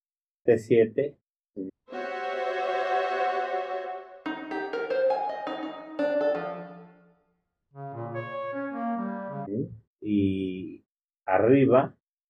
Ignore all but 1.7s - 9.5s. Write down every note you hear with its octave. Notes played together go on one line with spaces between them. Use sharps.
F#4 G4 C5 C#5 E5
D#4
G4
A#4
C5
G#5
D#5
D#4
D#4
D4
A4
F3
C#3
A#2
C#5
C#4
A#3
G3
C#3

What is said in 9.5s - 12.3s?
y arriba